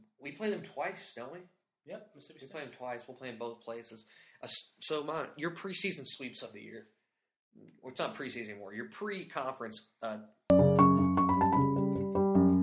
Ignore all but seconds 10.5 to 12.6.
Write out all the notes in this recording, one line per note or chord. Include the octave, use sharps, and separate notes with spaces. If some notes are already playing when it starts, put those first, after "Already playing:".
Already playing: F#2 D5
C#3
F#2 C#6
F#2
F#2 C#6
B5
G3 A5
C#3 B5
G3
G3
G3
F#2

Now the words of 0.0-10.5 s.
we play them twice, don't we? Yep, Mississippi State. We play them twice. We'll play in both places. Uh, so, mine, your preseason sweeps of the year. Well, it's not preseason anymore. Your pre-conference uh,